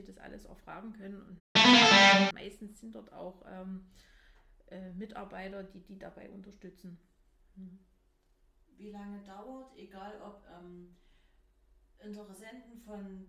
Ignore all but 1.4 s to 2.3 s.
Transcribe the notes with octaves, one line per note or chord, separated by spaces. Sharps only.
A3
B3
A#3
A4
G3